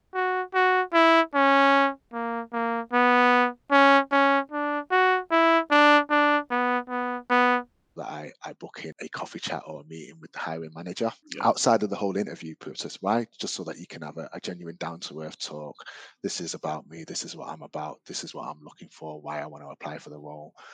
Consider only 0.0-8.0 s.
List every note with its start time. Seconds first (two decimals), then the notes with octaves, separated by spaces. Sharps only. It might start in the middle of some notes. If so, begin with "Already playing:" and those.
0.15 F#4
0.54 F#4
0.93 E4
1.34 C#4
2.13 A#3
2.53 A#3
2.93 B3
3.71 C#4
4.12 C#4
4.51 D4
4.91 F#4
5.31 E4
5.71 D4
6.10 D4
6.50 B3
6.89 B3
7.30 B3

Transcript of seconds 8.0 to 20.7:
that I, I book in a coffee chat or a meeting with the hiring manager yeah. outside of the whole interview process. Why? Just so that you can have a, a genuine down to earth talk. This is about me. This is what I'm about. This is what I'm looking for. Why I want to apply for the role.